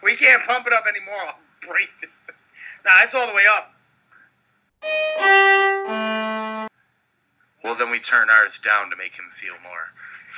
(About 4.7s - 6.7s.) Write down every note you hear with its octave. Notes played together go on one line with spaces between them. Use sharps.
D#5
G4
A3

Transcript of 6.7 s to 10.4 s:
Well, then we turn ours down to make him feel more